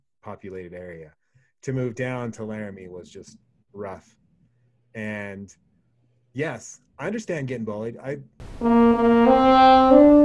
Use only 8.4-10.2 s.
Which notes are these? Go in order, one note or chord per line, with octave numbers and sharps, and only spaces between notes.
A#3
A#3
C4
D4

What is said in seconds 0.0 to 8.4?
populated area. To move down to Laramie was just rough. And Yes, I understand getting bullied. I